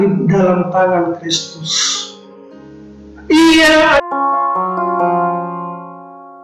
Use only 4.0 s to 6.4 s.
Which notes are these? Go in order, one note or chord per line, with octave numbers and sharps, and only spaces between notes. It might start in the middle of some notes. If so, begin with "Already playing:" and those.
Already playing: F4
C#4
F4
F#3
F4
F3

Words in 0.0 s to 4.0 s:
di dalam tangan Kristus. Ia